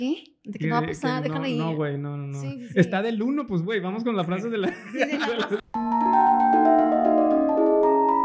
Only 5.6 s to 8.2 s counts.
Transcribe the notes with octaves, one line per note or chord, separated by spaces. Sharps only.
A#3 A5
A#5
D4 F#4 A5
G5
F#5
A#3 G5
G5
D#4 F#4 A4 F#5
E5
A#3 F5
D#5
D#4 F#4 A4 D#5
D5
C#4 D#5
A5
E4 G#4
A5
C#4 A#5
B5